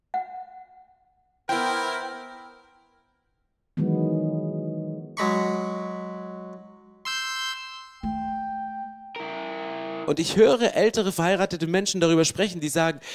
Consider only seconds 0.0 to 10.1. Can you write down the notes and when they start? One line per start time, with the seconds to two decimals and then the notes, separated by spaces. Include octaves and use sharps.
0.14 F#5
1.49 B3 E4 A#4 C5 G5
3.77 D#3 E3 F#3 G#3 B3
5.17 F#3 G#3 B5 C#6
7.05 C6 E6 G6
8.03 A3 G5
9.16 E4 A#4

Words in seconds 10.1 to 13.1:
Und ich höre ältere verheiratete Menschen darüber sprechen, die sagen,